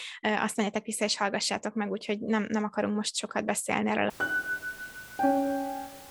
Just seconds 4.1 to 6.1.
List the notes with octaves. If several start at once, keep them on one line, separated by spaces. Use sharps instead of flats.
F#6
C#4 G5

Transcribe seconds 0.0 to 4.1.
Azt menjetek vissza és hallgassátok meg, úgyhogy nem, nem akarunk most sokat beszélni erről